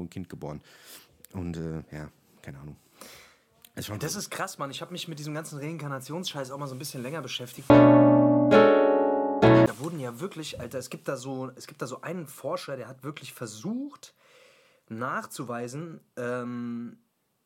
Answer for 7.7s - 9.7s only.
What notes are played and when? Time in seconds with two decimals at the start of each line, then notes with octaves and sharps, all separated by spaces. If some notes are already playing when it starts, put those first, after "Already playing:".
Already playing: B2 A3 C#4 D4
8.51 G#3 C#4 F#4 A4
9.42 B2 F#3 A3 C#4 E4